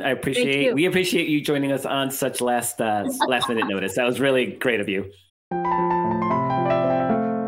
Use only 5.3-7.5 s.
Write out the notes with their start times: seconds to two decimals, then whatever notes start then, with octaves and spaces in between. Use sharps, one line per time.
5.51 F3 G5
5.65 B5
5.71 A5
5.78 F3
5.90 A5
6.04 A2
6.11 A5
6.22 C6
6.30 C3 B5
6.50 G5
6.57 F3
6.65 D5
6.70 E5
6.84 C4
6.90 G5
7.00 E5
7.09 A3 F5